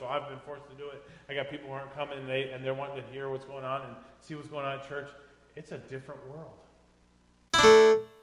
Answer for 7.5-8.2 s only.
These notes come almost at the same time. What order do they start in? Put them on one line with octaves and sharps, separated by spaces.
E4 D4 A3